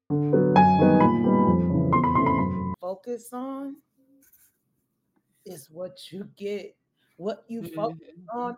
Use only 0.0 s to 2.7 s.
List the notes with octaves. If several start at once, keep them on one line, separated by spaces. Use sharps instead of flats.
D3
F#3 B3
F#2 G#5
D#3 G3 B3 D#4
A#2 B5
G3 B3 D#4
F2
C#3 E3
E2 C6
B5
C3 E3 A3 C#4 C6
B5
F#2 B5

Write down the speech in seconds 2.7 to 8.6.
focus on is what you get. What you mm-hmm. focus on